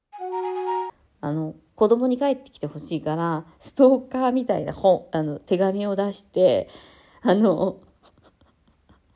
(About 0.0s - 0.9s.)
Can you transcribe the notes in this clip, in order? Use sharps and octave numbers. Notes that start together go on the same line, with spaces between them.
G#5
F#4 F#5
A#5
G#5
G#5
A#5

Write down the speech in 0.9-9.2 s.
あの子供に帰ってきてほしいからストーカーみたいな本あの手紙を出してあの